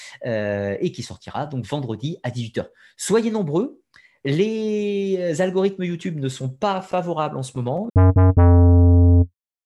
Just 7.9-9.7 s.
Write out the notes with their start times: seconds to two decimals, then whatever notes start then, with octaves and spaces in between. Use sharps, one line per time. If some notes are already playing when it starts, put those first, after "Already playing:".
7.96 F#2
8.16 F#2
8.37 F2